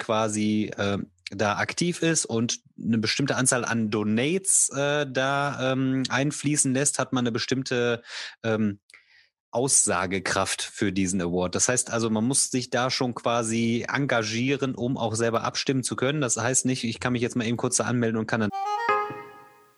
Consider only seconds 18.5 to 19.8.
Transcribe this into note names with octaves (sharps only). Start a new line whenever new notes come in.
G4
G#4
A#4
G#4 C5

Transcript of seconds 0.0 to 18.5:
quasi äh, da aktiv ist und eine bestimmte Anzahl an Donates äh, da ähm, einfließen lässt, hat man eine bestimmte ähm, Aussagekraft für diesen Award. Das heißt also, man muss sich da schon quasi engagieren, um auch selber abstimmen zu können. Das heißt nicht, ich kann mich jetzt mal eben kurz da anmelden und kann dann